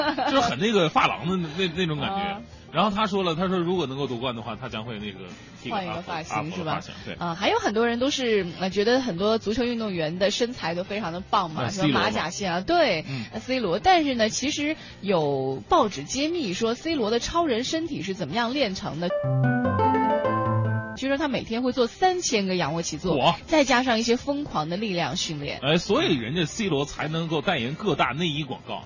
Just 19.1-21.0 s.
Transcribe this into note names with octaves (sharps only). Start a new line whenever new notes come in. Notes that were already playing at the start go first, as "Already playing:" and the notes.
Already playing: D5
C3
B3
G2 C5
A4
C4
A4
A3
D5
A2 C5
A2
A3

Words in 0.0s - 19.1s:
就是很那个发廊的那那那种感觉。啊然后他说了，他说如果能够夺冠的话，他将会那个换一个发型是吧对。啊，还有很多人都是呃觉得很多足球运动员的身材都非常的棒嘛，那什么马甲线啊，对、嗯 C 罗。但是呢，其实有报纸揭秘说 C 罗的超人身体是怎么样练成的？